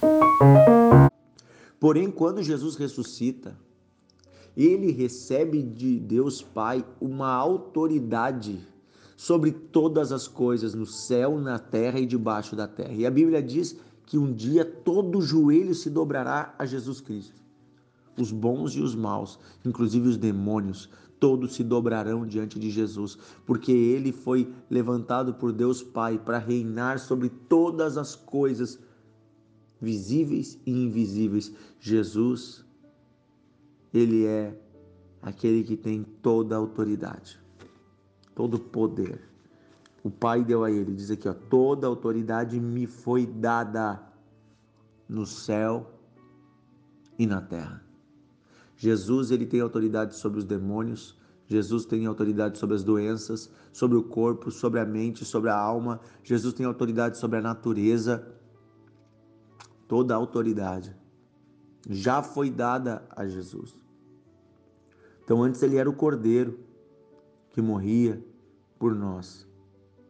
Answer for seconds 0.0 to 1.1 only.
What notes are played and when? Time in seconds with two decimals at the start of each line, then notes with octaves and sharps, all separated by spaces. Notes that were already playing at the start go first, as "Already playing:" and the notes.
0.03 D#4
0.22 C#6
0.41 C#3
0.55 D#5
0.67 A#3
0.91 C#2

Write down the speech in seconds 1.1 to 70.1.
Porém, quando Jesus ressuscita, ele recebe de Deus Pai uma autoridade sobre todas as coisas no céu, na terra e debaixo da terra. E a Bíblia diz que um dia todo joelho se dobrará a Jesus Cristo. os bons e os maus, inclusive os demônios, todos se dobrarão diante de Jesus, porque ele foi levantado por Deus Pai para reinar sobre todas as coisas visíveis e invisíveis. Jesus, ele é aquele que tem toda a autoridade, todo o poder. O Pai deu a ele, diz aqui, ó, toda autoridade me foi dada no céu e na terra. Jesus ele tem autoridade sobre os demônios, Jesus tem autoridade sobre as doenças, sobre o corpo, sobre a mente, sobre a alma. Jesus tem autoridade sobre a natureza. Toda a autoridade já foi dada a Jesus. Então antes ele era o cordeiro que morria por nós.